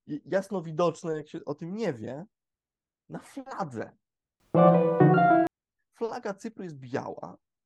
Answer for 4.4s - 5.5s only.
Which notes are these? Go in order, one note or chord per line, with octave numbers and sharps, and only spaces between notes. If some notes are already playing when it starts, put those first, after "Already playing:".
E3 F3 C5 D5 F#5 D6
B4
D3 F3 D#4 F#4
F5 F6
E4